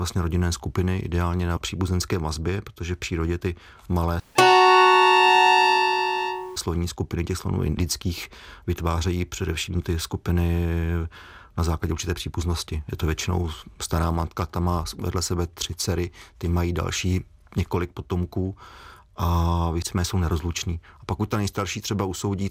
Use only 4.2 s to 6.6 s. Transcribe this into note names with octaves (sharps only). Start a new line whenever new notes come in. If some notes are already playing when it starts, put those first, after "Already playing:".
F#4 A5 A#5